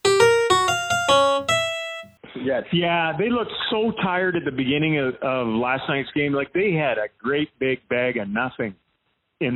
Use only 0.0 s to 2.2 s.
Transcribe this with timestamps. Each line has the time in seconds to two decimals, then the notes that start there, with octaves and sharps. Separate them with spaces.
0.05 G4
0.20 A#4
0.50 F#4
0.68 F5
0.90 F5
1.09 C#4
1.49 E5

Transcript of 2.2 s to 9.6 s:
Yes. Yeah, they looked so tired at the beginning of, of last night's game. Like they had a great big bag of nothing in